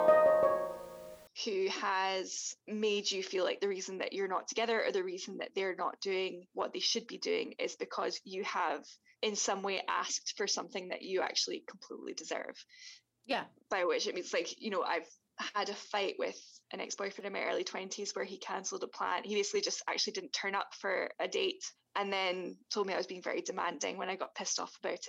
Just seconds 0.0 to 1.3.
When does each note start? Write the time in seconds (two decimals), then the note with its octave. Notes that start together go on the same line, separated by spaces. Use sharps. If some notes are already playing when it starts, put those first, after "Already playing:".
Already playing: F3 A#3 D#4
0.08 D#5
0.26 C#5
0.43 C#5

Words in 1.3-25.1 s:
who has made you feel like the reason that you're not together or the reason that they're not doing what they should be doing is because you have in some way asked for something that you actually completely deserve Yeah. by which it means like you know i've had a fight with an ex-boyfriend in my early 20s where he cancelled a plan he basically just actually didn't turn up for a date and then told me i was being very demanding when i got pissed off about